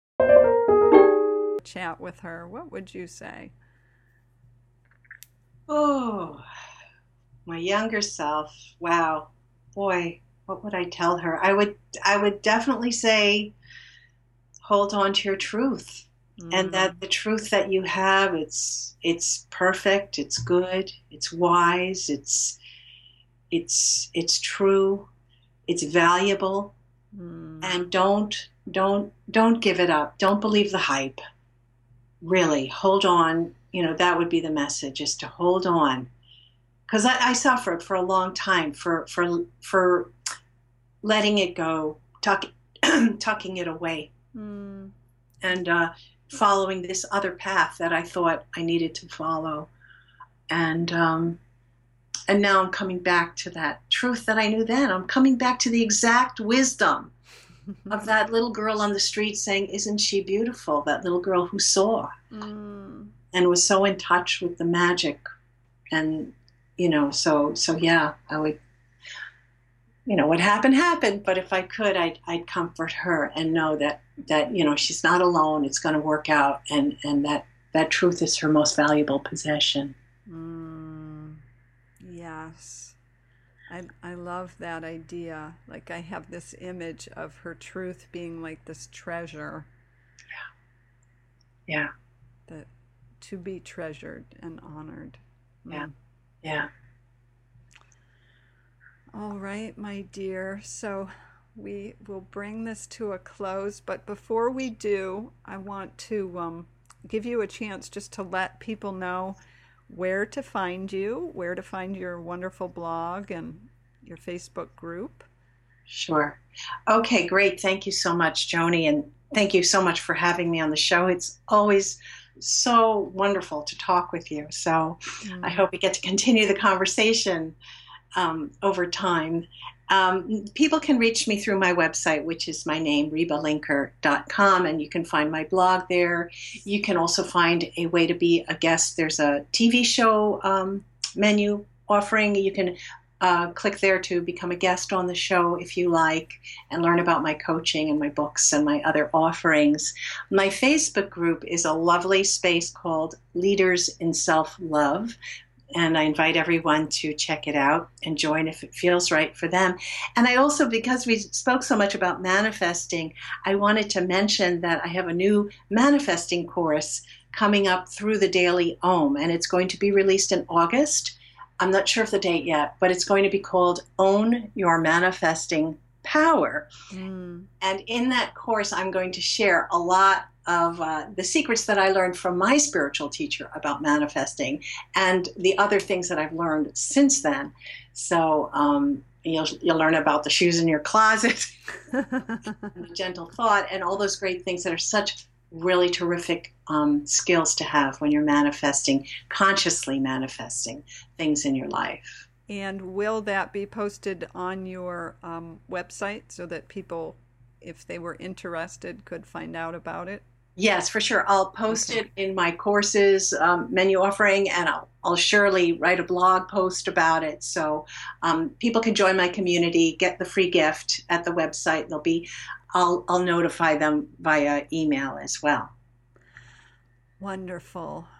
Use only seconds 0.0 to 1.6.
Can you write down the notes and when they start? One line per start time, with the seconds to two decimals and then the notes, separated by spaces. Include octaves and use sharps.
0.20 C5
0.29 D5
0.36 C5
0.44 A#4
0.68 G#4
0.81 A#4
0.92 D#4 G4 G#4 D5 G5